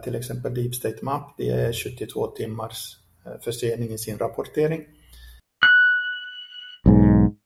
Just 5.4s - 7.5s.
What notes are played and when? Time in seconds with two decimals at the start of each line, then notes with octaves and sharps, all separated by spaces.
5.63 F#6
6.86 B1 G#2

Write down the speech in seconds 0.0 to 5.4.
till exempel Deep State Map, det är 72 timmars Eh, försening i sin rapportering.